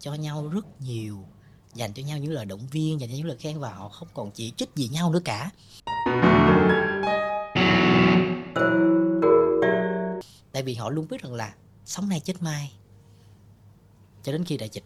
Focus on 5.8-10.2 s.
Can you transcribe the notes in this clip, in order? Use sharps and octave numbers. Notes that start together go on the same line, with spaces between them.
A#5
B2 B3
E2 B2 D3 A3
F#2 D#3 A4
G3 G#6
D#5 G#5
E2 F#3
E3 F#3 C5 E6
E2 F#4 G#4 A#4
F#3 G4 D5 E5